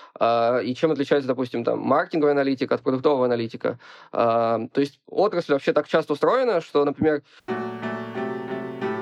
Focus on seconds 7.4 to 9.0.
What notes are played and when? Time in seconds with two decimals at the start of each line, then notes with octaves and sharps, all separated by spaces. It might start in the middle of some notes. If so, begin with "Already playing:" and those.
7.48 A#2 F#3 A3 F#4
7.82 A#2 F#3 A3
8.15 C3 F#3 A3 G4
8.48 C3 F#3 A3
8.81 A2 F#3 A3 G4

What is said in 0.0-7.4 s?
Э, и чем отличается, допустим, там, маркетинговый аналитик от продуктового аналитика. Э, то есть отрасль вообще так часто устроена, что, например,